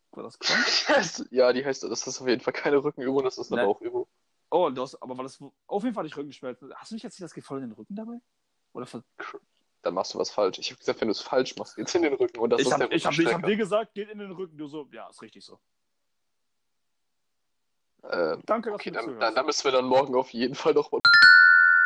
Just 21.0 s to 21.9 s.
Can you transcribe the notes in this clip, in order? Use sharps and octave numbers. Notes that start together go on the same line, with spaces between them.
F6
A6
F#6